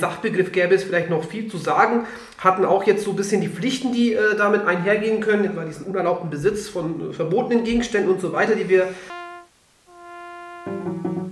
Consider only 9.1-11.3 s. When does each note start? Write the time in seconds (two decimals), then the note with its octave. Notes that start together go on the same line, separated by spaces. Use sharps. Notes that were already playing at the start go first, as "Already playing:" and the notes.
Already playing: F4
9.89 F4
10.66 F3 G3
10.80 F3
10.85 E3 F#3
11.04 E3 F#3
11.16 F#3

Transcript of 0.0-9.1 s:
Sachbegriff gäbe es vielleicht noch viel zu sagen, hatten auch jetzt so ein bisschen die Pflichten, die äh, damit einhergehen können, etwa diesen unerlaubten Besitz von äh, verbotenen Gegenständen und so weiter, die wir